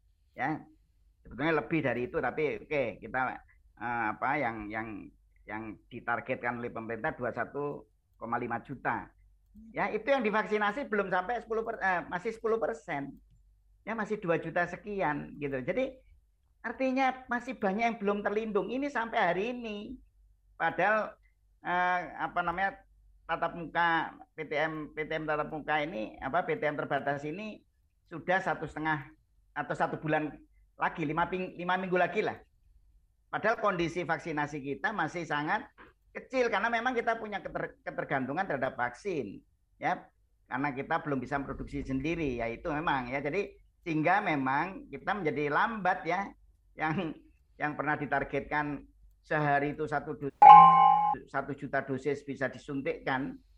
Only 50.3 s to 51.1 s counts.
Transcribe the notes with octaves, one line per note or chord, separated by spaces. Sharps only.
G5 G#5 C6